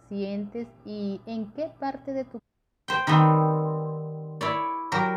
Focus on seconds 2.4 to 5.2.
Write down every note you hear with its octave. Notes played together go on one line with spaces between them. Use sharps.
C5 G5
D#3 G3 B3 C4
E4 C#5 D5
F#3 G4 A#4